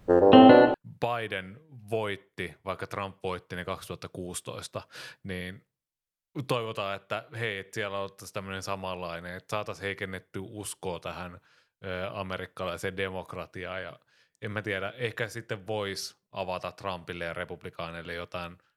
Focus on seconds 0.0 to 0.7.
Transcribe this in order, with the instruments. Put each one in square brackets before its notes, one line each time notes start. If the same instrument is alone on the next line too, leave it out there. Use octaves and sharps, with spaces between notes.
[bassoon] F2
G2
[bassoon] A2 [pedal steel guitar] C4
[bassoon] B2 [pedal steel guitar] D4